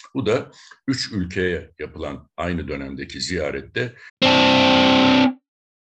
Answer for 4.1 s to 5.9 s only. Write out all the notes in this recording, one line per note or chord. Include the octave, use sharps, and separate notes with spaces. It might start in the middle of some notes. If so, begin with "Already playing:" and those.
C4 D4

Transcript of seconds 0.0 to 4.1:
Bu da üç ülkeye yapılan aynı dönemdeki ziyarette